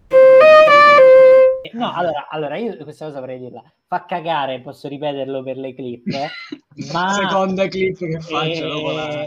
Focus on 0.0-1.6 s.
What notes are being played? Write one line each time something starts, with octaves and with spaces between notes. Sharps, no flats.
C5
D#5
D5
C5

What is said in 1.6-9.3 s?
Eh, no, allora, allora, io questa cosa vorrei dirla. Fa cagare, posso ripeterlo per le clip, eh, ma... Seconda clip che faccio Eh, dopo la...